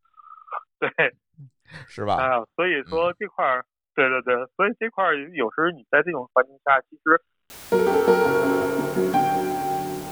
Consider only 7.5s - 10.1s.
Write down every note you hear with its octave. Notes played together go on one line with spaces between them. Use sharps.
F#3 A#4
A4
G4
F#2 A4
F#3 A#4
F#1
F#2
F#2
D3
F#3
D3 G5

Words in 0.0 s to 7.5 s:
对，是吧？啊，所以说这块儿，对对对，所以这块儿有时候你在这种环境下，其实，